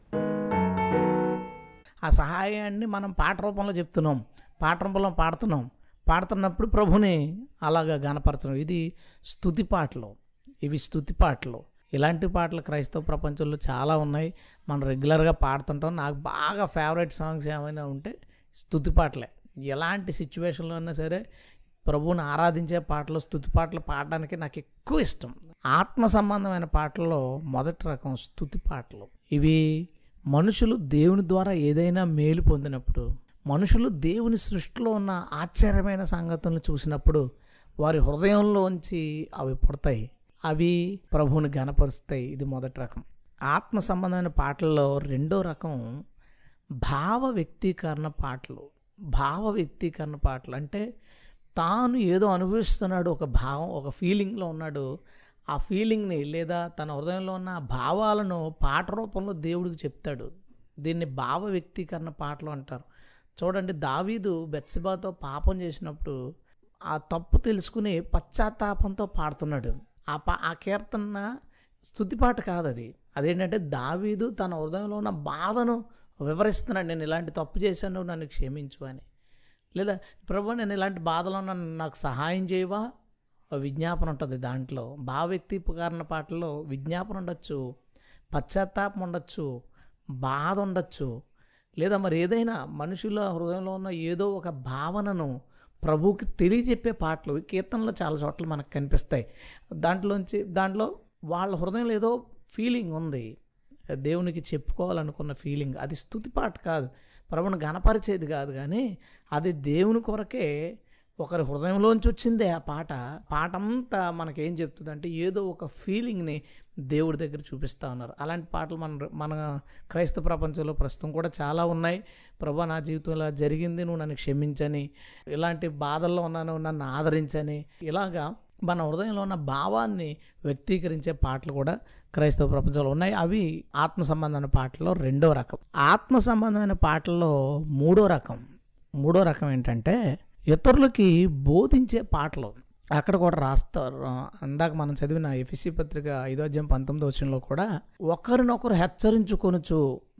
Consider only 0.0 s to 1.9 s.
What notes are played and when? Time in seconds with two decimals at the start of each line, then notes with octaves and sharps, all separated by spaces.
0.13 D#3 G#3 B3
0.51 F#2 A4
0.77 A4
0.91 D#3 F#3 B3